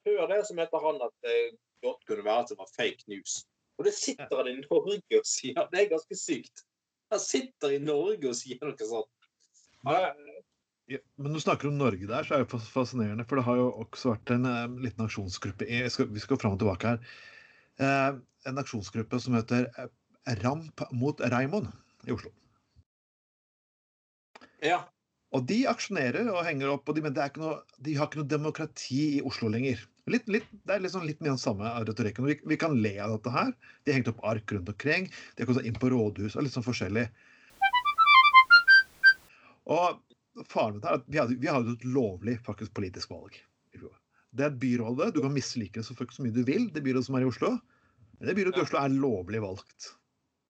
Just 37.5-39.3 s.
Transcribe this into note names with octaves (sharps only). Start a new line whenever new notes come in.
G5
B5
D6
E6
D6
C6
D6
C6
F6
G6
G6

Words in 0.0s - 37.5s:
Før det så mente han at det godt kunne være at det var fake news. Og det sitter han i Norge og sier. Det er ganske sykt. Han sitter i Norge og sier noe sånt. Ja, men når du snakker om Norge der, så er det fas- fascinerende. For det har jo også vært en eh, liten aksjonsgruppe i, skal, Vi skal fram og tilbake her. Uh, en aksjonsgruppe som heter eh, Ramp mot Raimond i Oslo. ja. Og de aksjonerer og henger opp, og de, men noe, de har ikke noe demokrati i Oslo lenger. Litt, litt, det er liksom litt mye den samme retorikken. Vi, vi kan le av dette her. De har hengt opp ark rundt omkring. De har kommet inn på rådhus og litt sånn forskjellig.